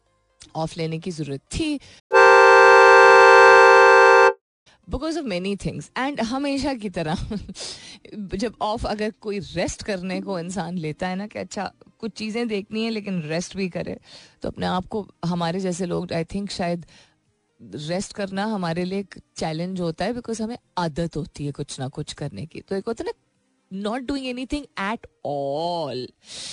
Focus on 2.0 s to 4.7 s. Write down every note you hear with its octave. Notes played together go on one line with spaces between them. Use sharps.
G4 A#4 C5 A5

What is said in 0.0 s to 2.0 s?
ऑफ़ लेने की ज़रूरत थी